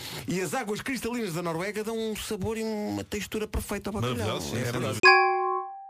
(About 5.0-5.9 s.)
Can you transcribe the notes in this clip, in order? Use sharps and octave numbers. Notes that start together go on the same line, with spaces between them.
F#4 G5 C6 C#6 G#6 D#7